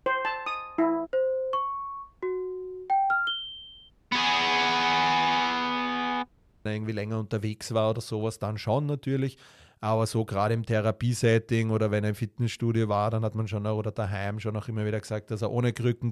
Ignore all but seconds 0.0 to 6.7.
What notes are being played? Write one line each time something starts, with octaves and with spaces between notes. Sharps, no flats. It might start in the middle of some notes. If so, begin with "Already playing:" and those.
C5
A5
D#6
E4
C5
C#6
F#4
G5
F6
G7
B3 G#4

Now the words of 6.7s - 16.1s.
er irgendwie länger unterwegs war oder sowas, dann schon natürlich. Aber so gerade im Therapiesetting oder wenn er im Fitnessstudio war, dann hat man schon auch, oder daheim schon auch immer wieder gesagt, dass er ohne Krücken